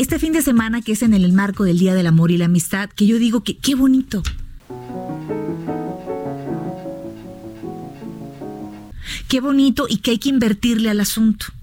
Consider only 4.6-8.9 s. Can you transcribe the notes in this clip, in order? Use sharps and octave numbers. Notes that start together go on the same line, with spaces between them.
B2
F#3 B3
D#3
G#3 D#4 A4
E3
B3 D#4 A4
F#3
C#4 F#4 A4
C#3
E3 A3 D#4 F#4
F#3
C#4 E4
A2
F#3 C#4
A2
E3 G#3 B3 F#4
C#3
E3 A3
C#3
G#3 D#4 F#4
G#2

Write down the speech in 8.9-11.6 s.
qué bonito y que hay que invertirle al asunto,